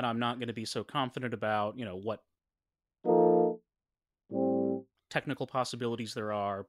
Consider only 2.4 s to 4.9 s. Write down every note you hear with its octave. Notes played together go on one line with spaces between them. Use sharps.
F3 A#3 D#4 A4
A2 G3 C4 G4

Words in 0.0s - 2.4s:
I'm not going to be so confident about, you know, what